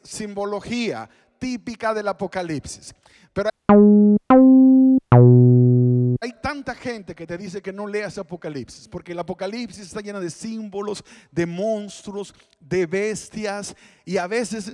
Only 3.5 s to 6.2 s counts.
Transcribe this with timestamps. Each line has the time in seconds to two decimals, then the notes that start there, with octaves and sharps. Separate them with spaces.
3.69 G#3
4.30 C4
5.12 B2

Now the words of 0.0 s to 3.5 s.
simbología típica del Apocalipsis. Pero